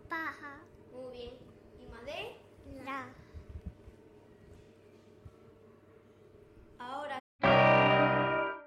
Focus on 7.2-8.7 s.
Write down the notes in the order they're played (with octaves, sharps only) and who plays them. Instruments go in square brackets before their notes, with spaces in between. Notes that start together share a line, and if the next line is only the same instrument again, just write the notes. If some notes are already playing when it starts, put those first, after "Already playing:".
[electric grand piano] C2 C#5 G5 [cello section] D4 D#5 [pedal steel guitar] E4 G4 A#4